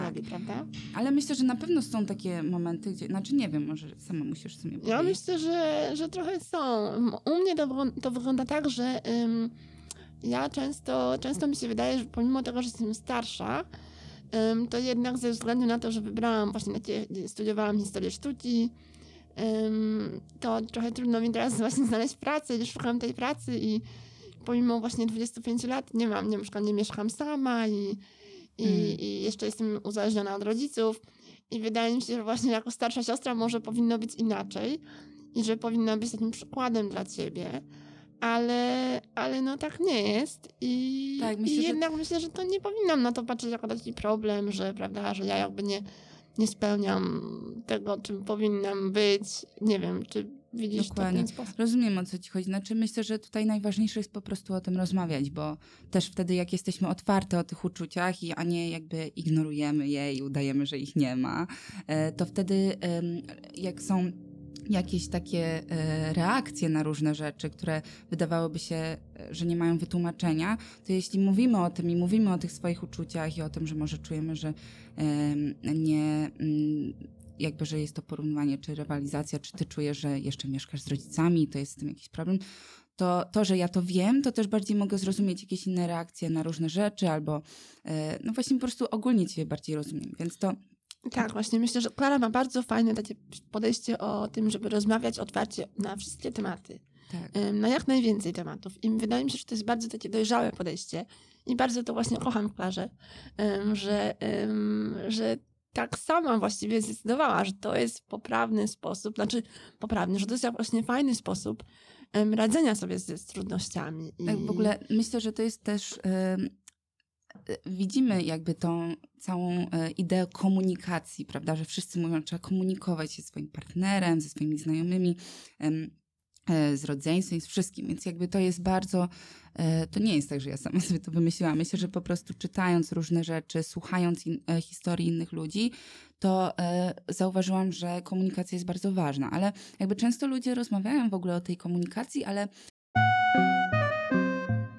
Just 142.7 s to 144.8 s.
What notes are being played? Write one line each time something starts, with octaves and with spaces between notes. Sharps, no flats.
A2 F#5
F#3 C4
A2 D#5
D5
D#5
F#3 C4 C5
A2